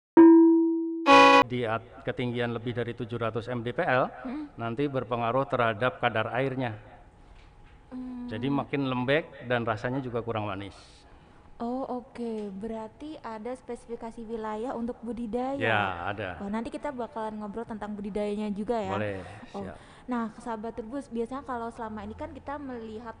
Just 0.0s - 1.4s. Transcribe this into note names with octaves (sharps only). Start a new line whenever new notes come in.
E4
C#4 B4